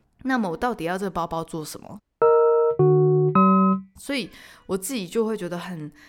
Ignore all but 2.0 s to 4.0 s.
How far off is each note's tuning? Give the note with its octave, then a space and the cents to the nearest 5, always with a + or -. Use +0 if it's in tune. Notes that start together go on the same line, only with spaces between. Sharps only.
A#4 +0 D#5 +0 E6 +0
D3 +40 F#4 +0
G3 -45 C6 -30 D#6 +45